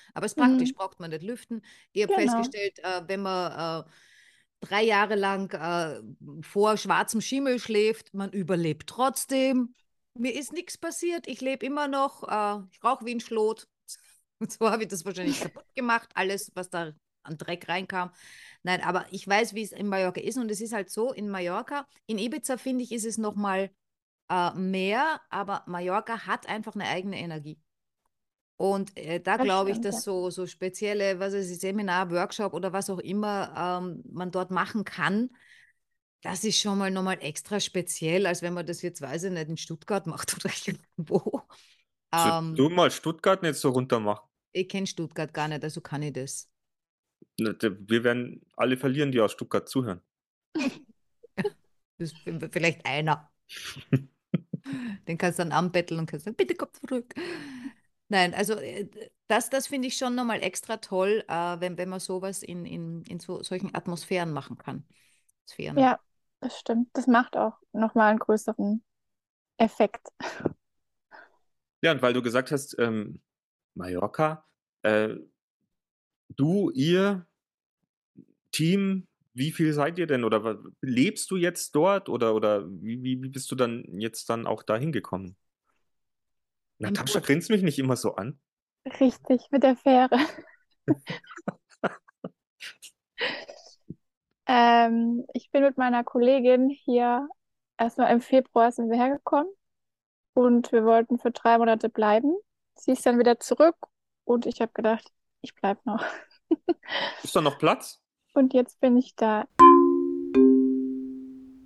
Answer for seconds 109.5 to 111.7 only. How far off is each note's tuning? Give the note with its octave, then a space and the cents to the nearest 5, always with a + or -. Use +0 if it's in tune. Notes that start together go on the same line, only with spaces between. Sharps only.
C#4 +0 F4 +0 C6 -30
C4 +0 G4 +25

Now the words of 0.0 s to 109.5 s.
Aber es ist praktisch, Mhm. braucht man nicht lüften. Ich habe Genau. festgestellt, äh, wenn man äh, drei Jahre lang äh, vor schwarzem Schimmel schläft, man überlebt trotzdem. Mir ist nichts passiert, ich lebe immer noch, äh, ich rauche wie ein Schlot. Und so habe ich das wahrscheinlich kaputt gemacht, alles, was da an Dreck reinkam. Nein, aber ich weiß, wie es in Mallorca ist und es ist halt so, in Mallorca, in Ibiza finde ich, ist es nochmal äh, mehr, aber Mallorca hat einfach eine eigene Energie. Und äh, da glaube ich, dass so, so spezielle, was ich, Seminar, Workshop oder was auch immer ähm, man dort machen kann, das ist schon mal nochmal extra speziell, als wenn man das jetzt, weiß ich nicht, in Stuttgart macht oder irgendwo. Ähm, du mal Stuttgart nicht so runter machen. ich kenne Stuttgart gar nicht, also kann ich das. Wir werden alle verlieren, die aus Stuttgart zuhören. Das ist vielleicht einer. Den kannst du dann anbetteln und kannst sagen, bitte komm zurück. Nein, also äh, das, das finde ich schon nochmal extra toll, äh, wenn, wenn man sowas in, in, in so, solchen Atmosphären machen kann. Sphären. Ja, das stimmt. Das macht auch nochmal einen größeren Effekt. Ja, und weil du gesagt hast, ähm, Mallorca, äh, du, ihr, Team, wie viel seid ihr denn? Oder lebst du jetzt dort? Oder, oder wie, wie, wie bist du dann jetzt dann auch da hingekommen? Natascha grinst mich nicht immer so an. Richtig, mit der Fähre. Ähm, ich bin mit meiner Kollegin hier, erstmal im Februar sind wir hergekommen und wir wollten für drei Monate bleiben. Sie ist dann wieder zurück und ich habe gedacht, ich bleib noch. Ist da noch Platz? Und jetzt bin ich da.